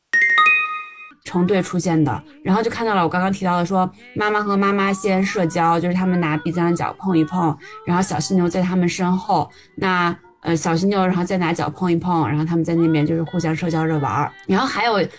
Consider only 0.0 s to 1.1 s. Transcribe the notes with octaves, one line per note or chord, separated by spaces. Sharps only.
A#6
C7
A#6
D#6
D#7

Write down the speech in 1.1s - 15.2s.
成对出现的，然后就看到了我刚刚提到的，说妈妈和妈妈先社交，就是他们拿鼻子上的脚碰一碰，然后小犀牛在他们身后，那呃小犀牛然后再拿脚碰一碰，然后他们在那边就是互相社交着玩儿，然后还有